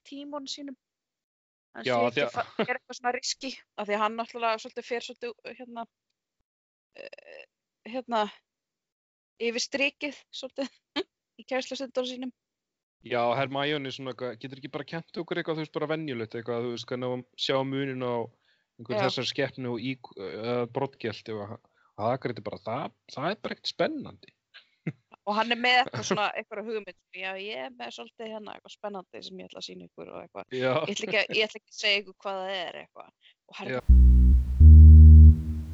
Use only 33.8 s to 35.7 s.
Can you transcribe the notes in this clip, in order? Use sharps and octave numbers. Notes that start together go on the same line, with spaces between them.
B1
D#2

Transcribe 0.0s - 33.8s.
tímónu sínum. Hann Já, sé ekki að- að fa- gera eitthvað svona riski, af því að hann náttúrulega svolítið fer svolítið, hérna, uh, hérna, yfir strikið, svolítið, í kærslustundur sínum. Já, eitthvað, getur ekki bara kent okkur eitthvað, þú veist, bara venjulegt eitthvað, þú veist, hvernig að sjá munin á einhvern þessar skeppnu og uh, brottgjaldi og er bara, það, það er bara ekkert spennandi. og hann er með eitthvað svona eitthvað hugmynd já ég er með svolítið hérna eitthvað spennandi sem ég ætla að sína ykkur og eitthvað Já, ég ætla ekki, ég ætla ekki að segja ykkur hvað það er eitthvað og hann Já.